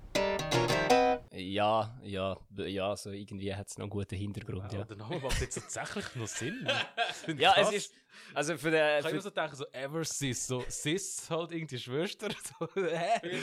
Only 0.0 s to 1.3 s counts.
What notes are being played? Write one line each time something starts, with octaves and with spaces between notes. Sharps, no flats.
G3 G#3 A#3 A4
D#3
B2 E3 C#4 D4 F4 A#4
F2 D#3 F3 G3 C5 E5
C4 E4 B4 D#5 F#5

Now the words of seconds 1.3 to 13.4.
Ja, ja, ja, so irgendwie hat es noch einen guten Hintergrund, ja. Der Name macht jetzt tatsächlich noch Sinn. Ja, es Krass. ist, also für den, Ich kann für, so denken, so Eversis, so Sis halt irgendwie Schwester. So, hä?